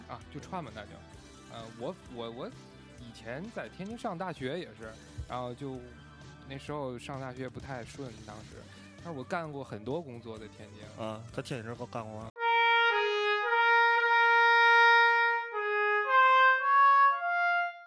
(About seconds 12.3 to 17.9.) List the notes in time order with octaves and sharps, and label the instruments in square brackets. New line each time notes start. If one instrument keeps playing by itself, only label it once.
[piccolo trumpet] A#4
G#4
A#4
A#4
G#4
C5
C#5
F5